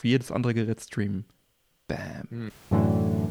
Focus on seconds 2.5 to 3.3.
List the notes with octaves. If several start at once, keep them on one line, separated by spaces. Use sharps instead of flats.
F#2 A2 D3 E3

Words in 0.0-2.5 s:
jedes andere Gerät streamen. Bam. Hm.